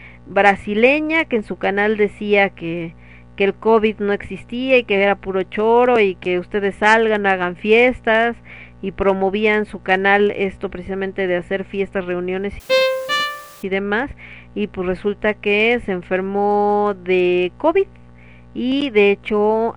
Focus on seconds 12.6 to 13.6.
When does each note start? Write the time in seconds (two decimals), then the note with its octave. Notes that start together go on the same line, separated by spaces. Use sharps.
12.70 C5
13.09 D5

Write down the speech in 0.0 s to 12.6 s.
brasileña que en su canal decía que que el COVID no existía y que era puro choro y que ustedes salgan, hagan fiestas y promovían su canal esto precisamente de hacer fiestas, reuniones